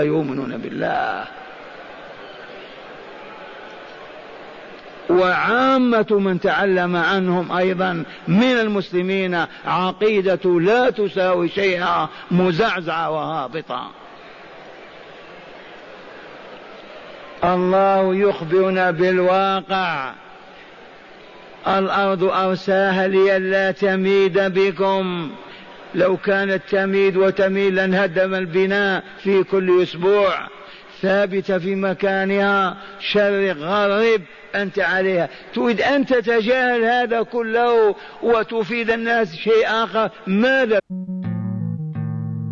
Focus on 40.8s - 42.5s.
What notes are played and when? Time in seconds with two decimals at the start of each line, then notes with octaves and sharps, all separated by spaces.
40.90 F#3
41.07 F#3
41.24 A2 F3
41.42 F#3
41.59 E3
41.78 D#3
41.95 A2 D#3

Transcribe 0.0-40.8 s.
يؤمنون بالله. وعامة من تعلم عنهم أيضا من المسلمين عقيدة لا تساوي شيئا مزعزعة وهابطة. الله يخبرنا بالواقع. الأرض أرساها لئلا تميد بكم. لو كانت تميد وتميل لانهدم البناء في كل أسبوع. ثابتة في مكانها شرق غرب أنت عليها. تريد أن تتجاهل هذا كله وتفيد الناس شيء آخر. ماذا